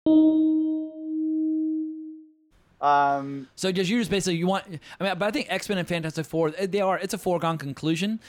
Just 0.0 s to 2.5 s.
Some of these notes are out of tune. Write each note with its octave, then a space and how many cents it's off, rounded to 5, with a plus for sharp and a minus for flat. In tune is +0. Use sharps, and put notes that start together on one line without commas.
D#4 +15